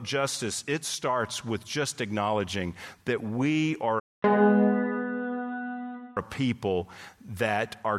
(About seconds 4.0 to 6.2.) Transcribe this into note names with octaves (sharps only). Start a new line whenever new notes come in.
G#3 B3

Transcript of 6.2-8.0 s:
a people that are